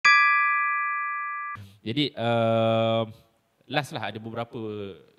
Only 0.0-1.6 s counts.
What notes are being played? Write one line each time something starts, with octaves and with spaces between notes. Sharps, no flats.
D6 G#6 B6 D7 D#7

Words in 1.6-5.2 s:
Jadi uh, last lah ada beberapa